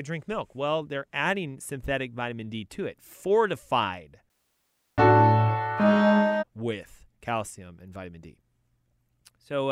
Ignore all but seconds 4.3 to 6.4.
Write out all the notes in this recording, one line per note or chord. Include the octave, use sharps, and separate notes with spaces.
A2 D4 F#4 A4
G#3 D#4